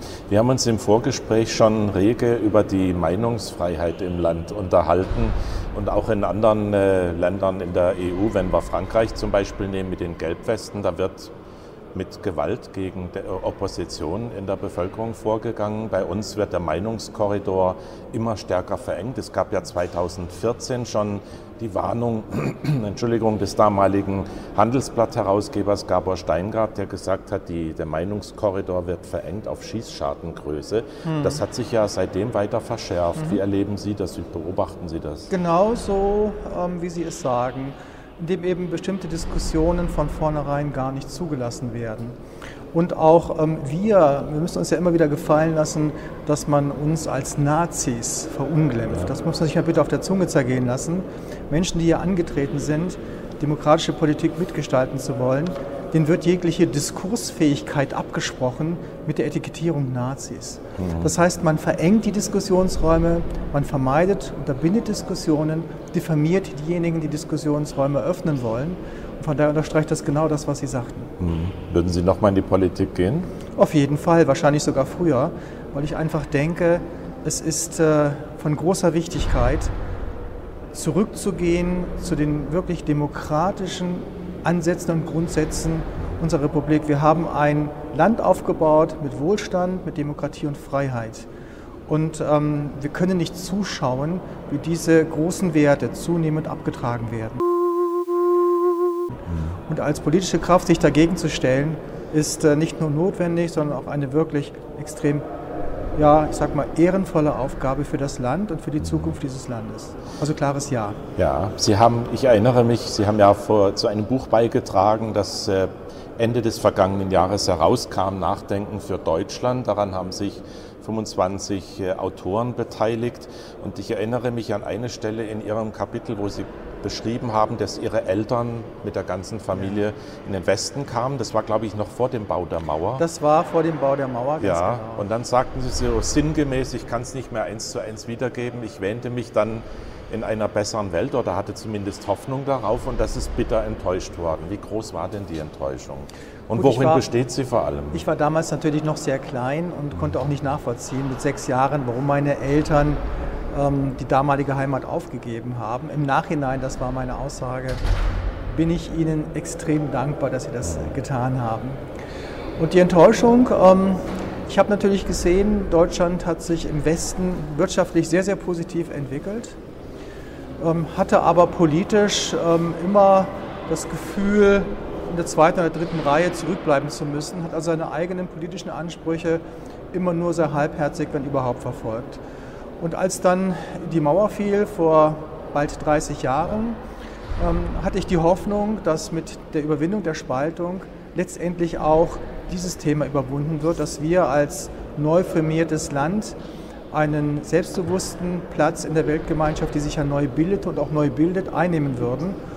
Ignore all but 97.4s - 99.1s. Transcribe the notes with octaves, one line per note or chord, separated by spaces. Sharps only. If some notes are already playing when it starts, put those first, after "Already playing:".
Already playing: F4
F4